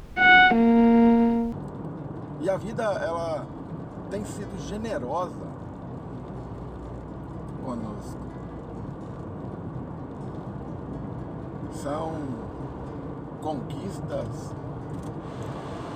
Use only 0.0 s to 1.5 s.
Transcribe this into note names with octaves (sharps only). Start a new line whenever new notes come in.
F#5
A#3